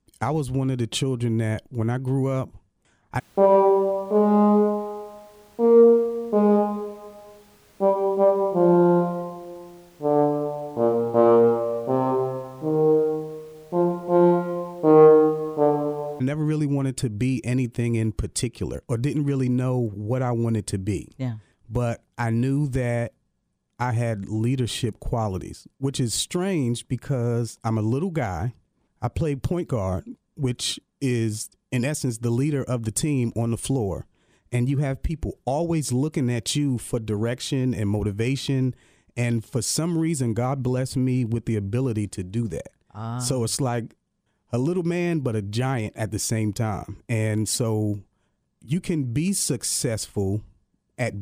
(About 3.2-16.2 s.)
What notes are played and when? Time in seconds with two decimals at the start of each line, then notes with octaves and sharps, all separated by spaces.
3.38 G3
4.11 G#3
5.59 A#3
6.32 G#3
7.81 G3
8.18 G3
8.55 F3
10.02 D3
10.76 A#2
11.14 A#2
11.88 C3
12.62 D#3
13.72 F3
14.09 F3
14.84 D#3
15.58 D3